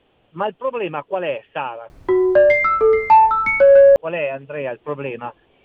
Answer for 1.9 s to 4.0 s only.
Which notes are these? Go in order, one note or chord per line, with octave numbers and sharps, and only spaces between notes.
F#4
D5
C7
E6
A4
C7
A5
E6
C#7
C#5
C#5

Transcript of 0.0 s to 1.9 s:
ma il problema qual è, Sara?